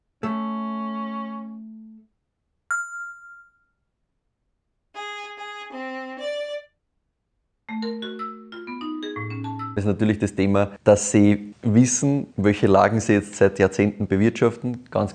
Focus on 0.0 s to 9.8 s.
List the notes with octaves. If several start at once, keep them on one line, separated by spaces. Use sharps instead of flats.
A3 C#4
F6
G#4
G#4
C4
D5
A3
A#4
F#4
E6
F4
B3
D#4
G#4
A2
C#4
A5
E6